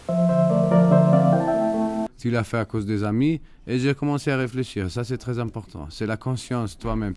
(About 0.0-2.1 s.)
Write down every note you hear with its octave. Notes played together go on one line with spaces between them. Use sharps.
F3 C5 E5
D3 C5 E5
A3 A#4 D5
F3 A#4 D5
D3 C5 E5
C4 D5 F5
E4 G5
A5
E5 G5
A3
A3